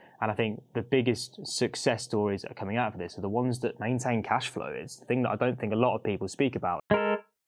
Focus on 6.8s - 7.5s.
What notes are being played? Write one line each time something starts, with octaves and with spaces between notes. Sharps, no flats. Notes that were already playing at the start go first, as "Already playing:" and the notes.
G#3 A4 A#4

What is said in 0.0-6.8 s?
And I think the biggest success stories that are coming out of this are the ones that maintain cash flow. It's the thing that I don't think a lot of people speak about.